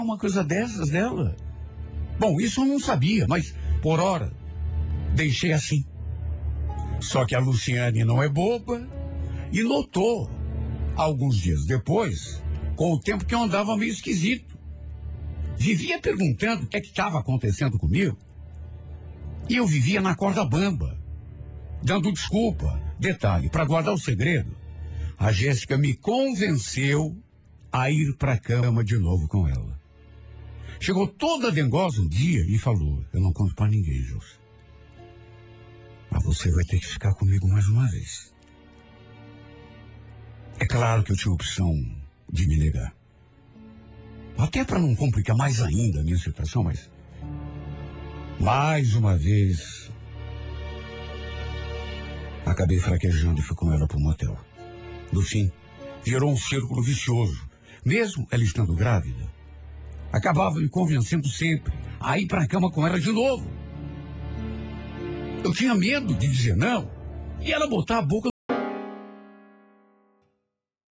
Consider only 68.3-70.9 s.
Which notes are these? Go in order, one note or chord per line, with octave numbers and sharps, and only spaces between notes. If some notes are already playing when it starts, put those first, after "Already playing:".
G#3 B3 C#4 G4 D5 F5